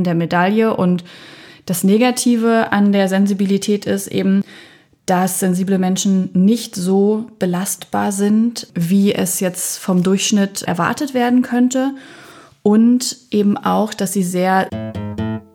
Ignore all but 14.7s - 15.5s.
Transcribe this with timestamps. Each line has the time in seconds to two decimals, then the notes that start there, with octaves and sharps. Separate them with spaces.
14.72 A2
14.95 G#2
15.18 A2